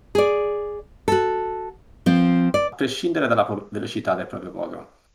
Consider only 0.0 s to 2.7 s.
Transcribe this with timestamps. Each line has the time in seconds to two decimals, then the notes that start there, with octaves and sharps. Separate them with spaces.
0.15 G#4 D5
1.08 F#4 A4
2.06 F3 C4
2.54 D5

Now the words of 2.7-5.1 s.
prescindere dalla velocità del proprio Pokémon.